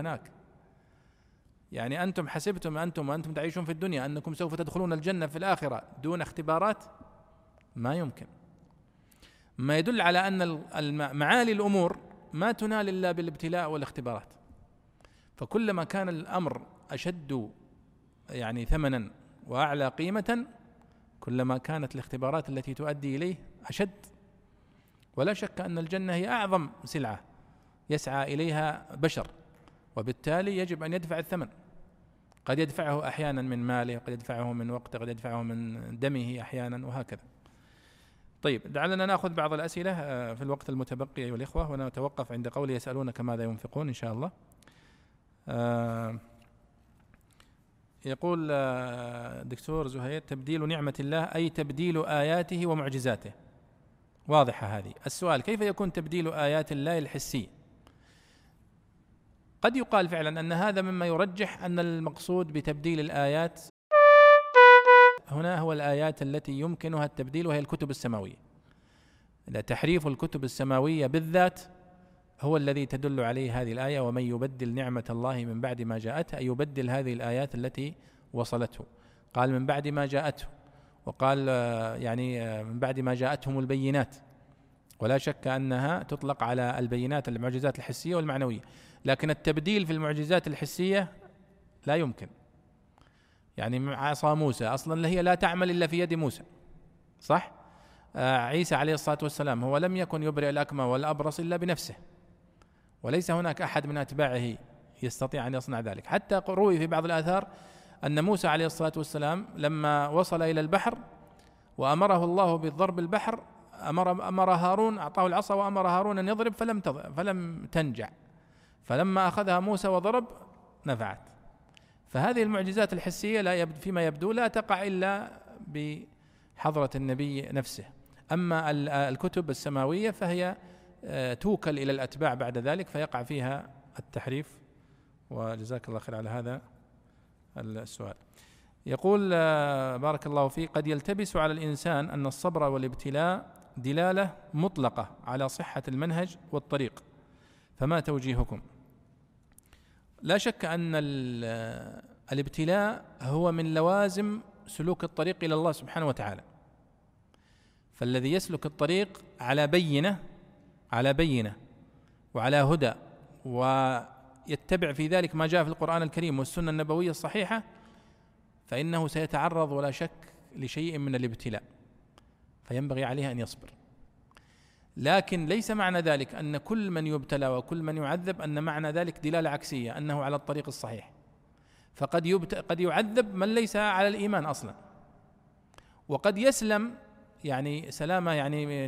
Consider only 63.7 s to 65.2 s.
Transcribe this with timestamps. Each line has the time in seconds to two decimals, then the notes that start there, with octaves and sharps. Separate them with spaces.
63.93 D5
64.56 B4
64.86 B4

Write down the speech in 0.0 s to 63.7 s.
هناك. يعني أنتم حسبتم أنتم وأنتم تعيشون في الدنيا أنكم سوف تدخلون الجنة في الآخرة دون اختبارات؟ ما يمكن. ما يدل على أن معالي الأمور ما تنال إلا بالابتلاء والاختبارات. فكلما كان الأمر أشد يعني ثمنا وأعلى قيمة كلما كانت الاختبارات التي تؤدي إليه أشد. ولا شك أن الجنة هي أعظم سلعة يسعى إليها بشر وبالتالي يجب أن يدفع الثمن. قد يدفعه أحيانا من ماله قد يدفعه من وقته قد يدفعه من دمه أحيانا وهكذا. طيب لعلنا نأخذ بعض الأسئلة آه، في الوقت المتبقي أيها الإخوة ونتوقف عند قول يسالونك ماذا ينفقون إن شاء الله. آه، يقول آه، دكتور زهير تبديل نعمة الله أي تبديل آياته ومعجزاته؟ واضحة هذه. السؤال كيف يكون تبديل آيات الله الحسية؟ قد يقال فعلا أن هذا مما يرجح أن المقصود بتبديل الآيات